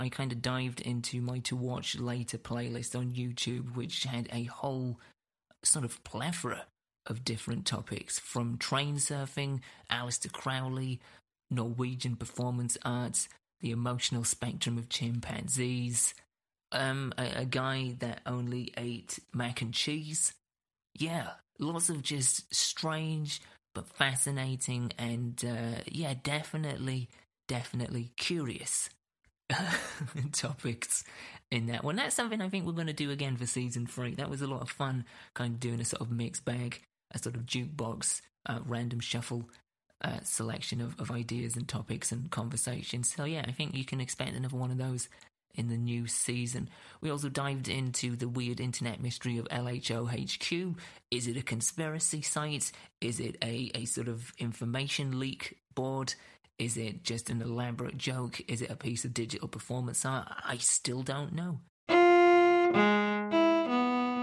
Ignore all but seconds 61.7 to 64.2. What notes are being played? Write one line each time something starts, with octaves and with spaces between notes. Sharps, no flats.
F4
G#3
E4
B3